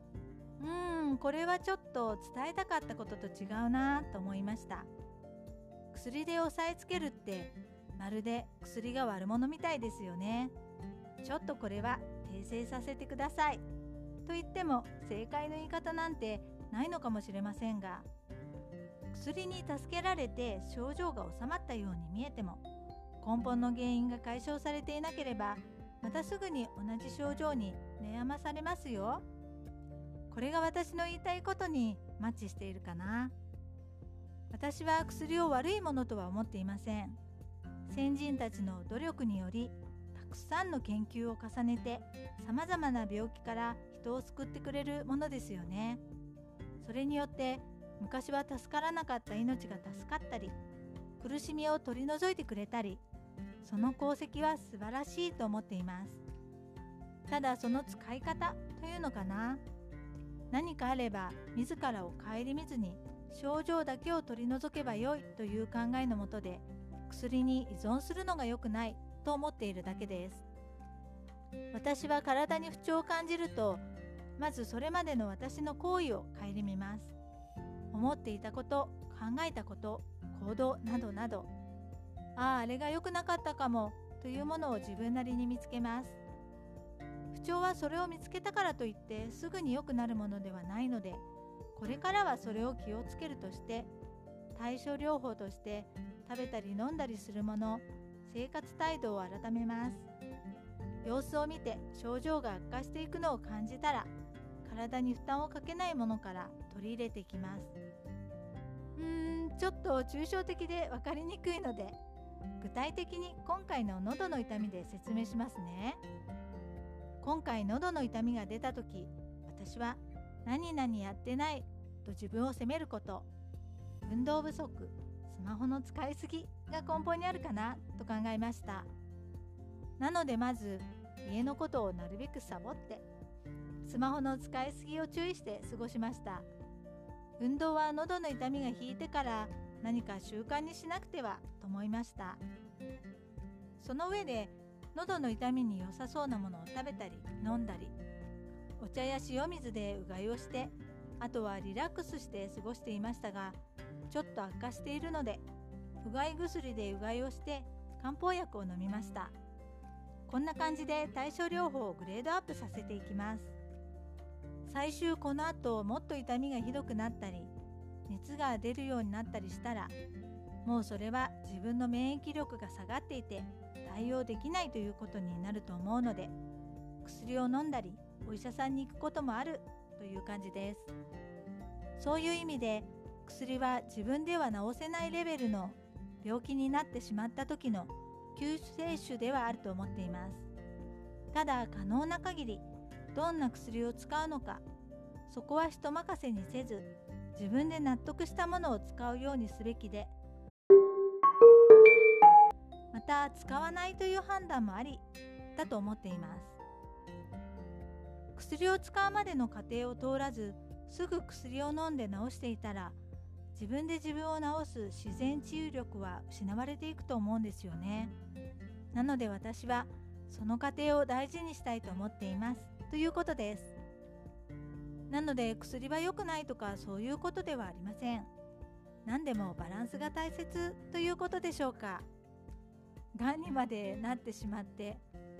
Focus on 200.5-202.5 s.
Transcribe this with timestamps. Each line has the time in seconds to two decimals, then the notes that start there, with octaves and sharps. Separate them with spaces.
200.70 G4
201.23 C#6
201.41 A#4
201.70 A4
201.86 D7
202.22 G#5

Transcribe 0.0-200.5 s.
うーんこれはちょっと伝えたかったことと違うなと思いました。薬で押さえつけるってまるで薬が悪者みたいですよねちょっとこれは訂正させてくださいと言っても正解の言い方なんてないのかもしれませんが薬に助けられて症状が治まったように見えても根本の原因が解消されていなければまたすぐに同じ症状に悩まされますよ。これが私の言いたいことにマッチしているかな。私は薬を悪いものとは思っていません。先人たちの努力によりたくさんの研究を重ねてさまざまな病気から人を救ってくれるものですよね。それによって昔は助からなかった命が助かったり苦しみを取り除いてくれたりその功績は素晴らしいと思っていますただその使い方というのかな何かあれば自らを顧みずに症状だけを取り除けばよいという考えのもとで薬に依存するのが良くないと思っているだけです。私は体に不調を感じるとまずそれまでの私の行為を顧みます。思っていたこと考えたこと行動などなど。あああれが良くなかったかもというものを自分なりに見つけます。不調はそれを見つけたからといってすぐに良くなるものではないのでこれからはそれを気をつけるとして対処療法として食べたり飲んだりするもの生活態度を改めます。様子を見て症状が悪化していくのを感じたら体に負担をかけないものから取り入れていきます。うーんちょっと抽象的で分かりにくいので具体的に今回の喉の痛みで説明しますね。今回喉の痛みが出た時私は何々やってないと自分を責めること運動不足スマホの使いすぎが根本にあるかなと考えました。なのでまず家のことをなるべくサボってスマホの使いすぎを注意して過ごしました。運動は喉の痛みが引いてから何か習慣にしなくてはと思いました。その上で喉の痛みに良さそうなものを食べたり飲んだりお茶や塩水でうがいをしてあとはリラックスして過ごしていましたがちょっと悪化しているのでうがい薬でうがいをして漢方薬を飲みました。こんな感じで対処療法をグレードアップさせていきます。最終この後もっと痛みがひどくなったり熱が出るようになったりしたらもうそれは自分の免疫力が下がっていて対応できないということになると思うので薬を飲んだりお医者さんに行くこともあるという感じです。そういう意味で薬は自分では治せないレベルの病気になってしまった時の救世主ではあると思っています。ただ可能な限りどんな薬を使うのかそこは人任せにせず自分で納得したものを使うようにすべきで